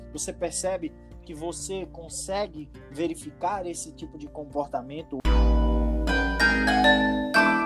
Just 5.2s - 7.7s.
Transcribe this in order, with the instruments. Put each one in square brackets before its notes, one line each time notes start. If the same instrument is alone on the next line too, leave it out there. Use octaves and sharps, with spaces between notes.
[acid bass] A1 [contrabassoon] D#2 [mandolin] B4
[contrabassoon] F#2 [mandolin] B4 G5
[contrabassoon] G#1 [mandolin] G#4 A#4 G5 [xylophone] G6 A#6
[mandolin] F#5 G#5
[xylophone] D5 [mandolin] A5
[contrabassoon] E1 [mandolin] E4 C#6 D6 [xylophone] A5 G6